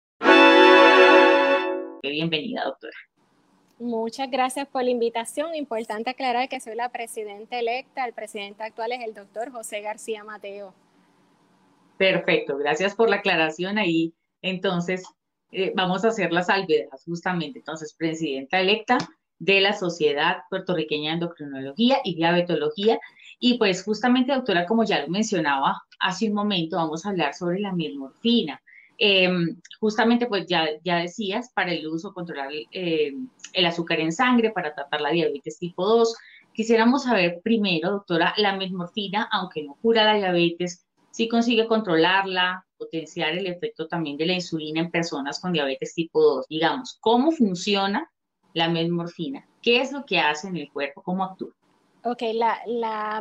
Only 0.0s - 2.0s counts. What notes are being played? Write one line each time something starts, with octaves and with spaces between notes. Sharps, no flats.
C#4 E4 F#4 B4 C#5 A5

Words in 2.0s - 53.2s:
Bienvenida, doctora. Muchas gracias por la invitación. Importante aclarar que soy la presidenta electa. El presidente actual es el doctor José García Mateo. Perfecto, gracias por la aclaración ahí. Entonces, eh, vamos a hacer las salvedades justamente. Entonces, presidenta electa de la Sociedad Puertorriqueña de Endocrinología y Diabetología. Y pues justamente, doctora, como ya lo mencionaba hace un momento, vamos a hablar sobre la milmorfina. Em, justamente, pues ya, decías, para el uso, controlar eh, el azúcar en sangre, para tratar la diabetes tipo 2. Quisiéramos saber primero, doctora, la metmorfina, aunque no cura la diabetes, sí consigue controlarla, potenciar el efecto también de la insulina en personas con diabetes tipo 2. Digamos, ¿cómo funciona la metmorfina? ¿Qué es lo que hace en el cuerpo? ¿Cómo actúa? Ok, la,